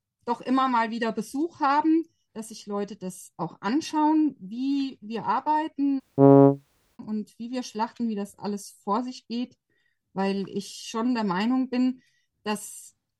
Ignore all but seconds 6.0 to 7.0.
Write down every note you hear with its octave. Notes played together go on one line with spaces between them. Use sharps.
C#3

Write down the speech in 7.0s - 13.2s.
und wie wir schlachten, wie das alles vor sich geht, weil ich schon der Meinung bin, dass